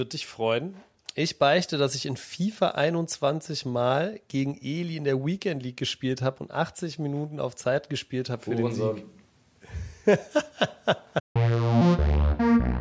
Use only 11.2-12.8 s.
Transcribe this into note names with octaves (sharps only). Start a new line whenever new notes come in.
A#2
F3
D2
A#3
B1